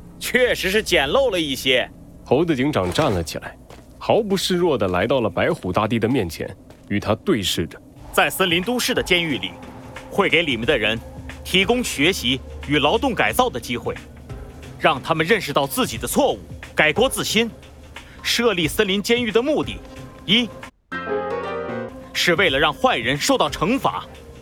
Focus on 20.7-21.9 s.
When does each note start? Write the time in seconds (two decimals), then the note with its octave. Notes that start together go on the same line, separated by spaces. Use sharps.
20.92 F2 D4 F4 E6 G6 A#6
21.07 A3 C4 G#4
21.30 F#4 A#4 B4 C#5
21.43 B3 G4 A4 D5 G5
21.68 A#2 F#4 B4 C5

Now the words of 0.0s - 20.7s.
确实是简陋了一些。猴子警长站了起来，毫不示弱地来到了白虎大帝的面前，与他对视着。在森林都市的监狱里，会给里面的人提供学习与劳动改造的机会，让他们认识到自己的错误，改过自新。设立森林监狱的目的，一